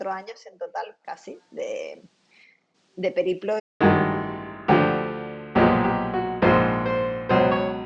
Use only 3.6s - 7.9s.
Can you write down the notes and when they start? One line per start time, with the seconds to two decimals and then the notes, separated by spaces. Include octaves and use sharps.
3.81 A1 G2 D#3 G#3 F#4
4.68 D2 D3 F3 G4
5.55 B1 A#2 F3 G#3 G4
5.84 G4
6.14 F#4
6.42 A#1 G#2 F3 G#3 C5
6.86 C5
7.29 C#2 B2 F#3 C5
7.51 C#5